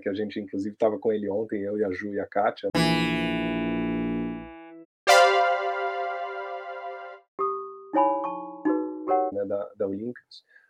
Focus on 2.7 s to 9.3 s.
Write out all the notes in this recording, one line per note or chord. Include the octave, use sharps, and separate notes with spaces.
A#1 E3
G4 C5 D5 F5 B5
G4 D#6
D#4 E4 C#5 G#5 B5
A5 C#6
D#4 F#4 G#4 B4
F#4 G4 A#4 C#5 F#5